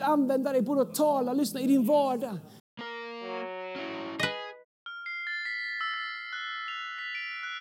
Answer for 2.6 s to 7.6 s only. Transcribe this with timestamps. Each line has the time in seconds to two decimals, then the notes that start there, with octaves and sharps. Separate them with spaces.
2.79 A#3 A#4
3.23 F#3
3.76 C#4 E4
4.20 G#4 B4 D#5
4.86 F6
5.06 C7
5.27 A6
5.45 B6
5.81 E6
5.94 A6
6.33 F#6
6.68 F7
6.98 B6
7.15 D7
7.43 F#6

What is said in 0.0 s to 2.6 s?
använda dig både att tala, lyssna i din vardag.